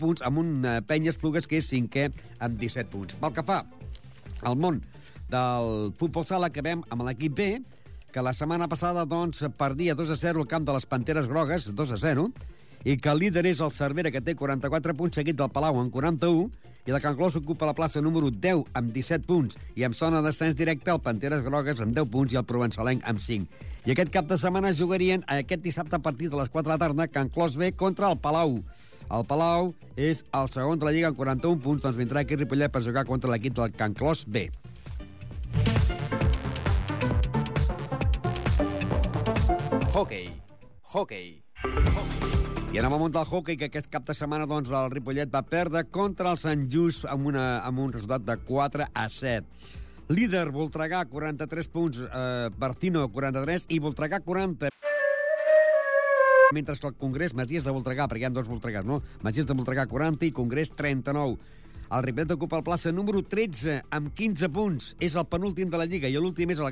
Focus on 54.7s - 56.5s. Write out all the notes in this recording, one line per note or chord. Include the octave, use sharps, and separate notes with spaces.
D5
C#5
D5
D#5
D5
D#5
C#5
C5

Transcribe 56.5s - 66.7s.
mentre que el Congrés, Masies de Voltregà, perquè hi ha dos Voltregàs, no? Masies de Voltregà, 40, i Congrés, 39. El Ripollet ocupa el plaça número 13 amb 15 punts. És el penúltim de la Lliga i l'últim és el